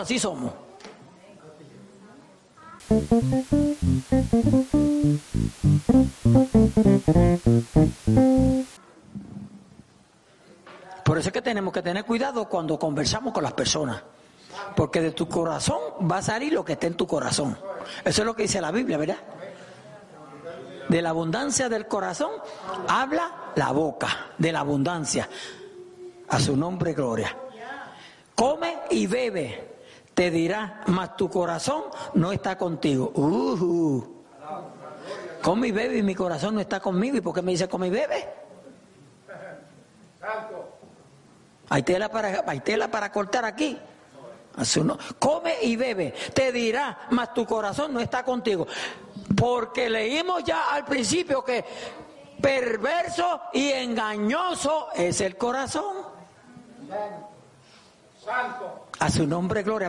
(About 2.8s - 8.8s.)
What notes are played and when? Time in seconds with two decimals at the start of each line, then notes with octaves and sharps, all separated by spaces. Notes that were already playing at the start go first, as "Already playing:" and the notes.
2.91 D2 A3
3.11 A#3
3.22 C3
3.32 C4
3.52 F1 D4
3.82 F2 C3
4.12 A#1 C4
4.33 A#3
4.43 A2 D4
4.53 C4
4.74 D2 D4
5.03 D3
5.34 A1
5.64 G2 D3
5.89 A#3
5.94 C2 C4
6.25 A#2
6.35 C4
6.55 C2 A3
6.77 A3
6.85 C3 G3
7.08 D#3
7.15 A#1 F3
7.46 A#2
7.76 A#1 D#3
8.07 A2
8.17 C4
8.38 A#1